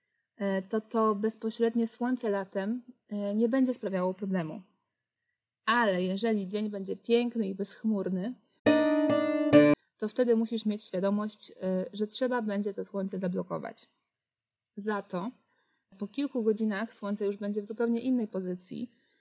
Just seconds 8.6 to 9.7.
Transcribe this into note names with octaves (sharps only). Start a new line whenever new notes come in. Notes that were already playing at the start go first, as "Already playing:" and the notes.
D4 D#4 D#5
D4
D3 D4 D5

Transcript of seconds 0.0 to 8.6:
yy, to to bezpośrednie słońce latem y, nie będzie sprawiało problemu. Ale jeżeli dzień będzie piękny i bezchmurny,